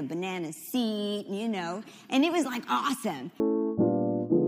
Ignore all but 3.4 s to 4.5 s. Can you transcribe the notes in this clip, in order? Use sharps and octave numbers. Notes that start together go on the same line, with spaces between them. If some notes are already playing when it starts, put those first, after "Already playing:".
Already playing: A3 C#4 E4
A#2 G3 B3 D4 F4
D3 F3 G#3 B3 D#4